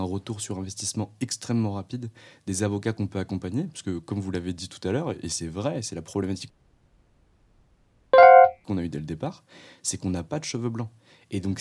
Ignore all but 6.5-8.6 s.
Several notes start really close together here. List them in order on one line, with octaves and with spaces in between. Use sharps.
C5 F5 F#5